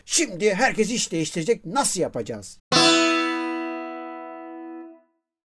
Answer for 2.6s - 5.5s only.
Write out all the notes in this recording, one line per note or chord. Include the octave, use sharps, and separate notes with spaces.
B3 E4